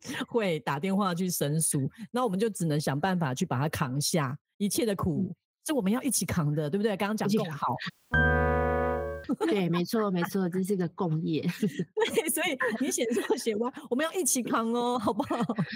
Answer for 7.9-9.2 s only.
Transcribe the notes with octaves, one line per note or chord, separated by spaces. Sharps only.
D#2 B3 F4 A4 C#5 G6